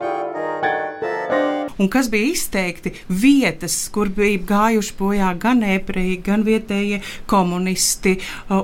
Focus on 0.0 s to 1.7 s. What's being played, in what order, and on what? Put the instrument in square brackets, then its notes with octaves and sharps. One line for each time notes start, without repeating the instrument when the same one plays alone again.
[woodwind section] D3 G3 E4 [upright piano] F4 [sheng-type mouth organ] G#4 G5 C#6
[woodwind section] G2 D#3 [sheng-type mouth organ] G#4 A#4
[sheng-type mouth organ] F#4 [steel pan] A4 G5 [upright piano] F#5 G#6 A6
[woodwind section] B2 D3 F3 [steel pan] A4 [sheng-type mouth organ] A#4 E5 A5
[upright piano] D4 A#6 [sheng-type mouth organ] G4 F5 F#5 [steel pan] C5 D#5